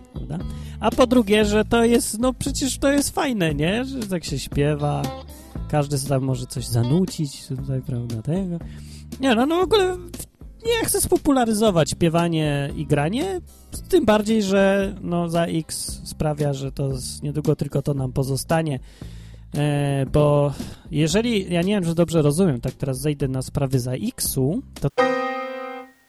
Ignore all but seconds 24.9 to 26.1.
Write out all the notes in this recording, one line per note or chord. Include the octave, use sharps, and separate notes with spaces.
B3 C4 G5 D#6 A#6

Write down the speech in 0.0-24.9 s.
prawda? A po drugie, że to jest, no przecież to jest fajne, nie? Że tak się śpiewa, każdy sobie tam może coś zanucić tutaj, prawda, tego. Nie, no, no w ogóle nie chcę spopularyzować śpiewanie i granie, tym bardziej, że no za X sprawia, że to niedługo tylko to nam pozostanie. E, bo jeżeli, ja nie wiem, czy dobrze rozumiem, tak teraz zejdę na sprawy za X-u, to